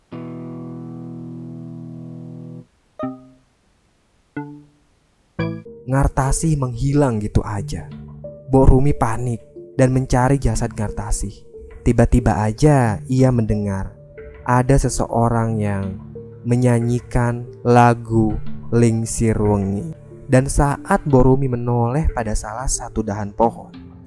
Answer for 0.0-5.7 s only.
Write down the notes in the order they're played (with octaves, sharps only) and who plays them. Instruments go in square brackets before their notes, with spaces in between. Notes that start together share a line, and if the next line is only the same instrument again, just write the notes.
[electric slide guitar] B2 E3
[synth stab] C3 D#5
D3
A1 A2 E3 D6 G#6 D7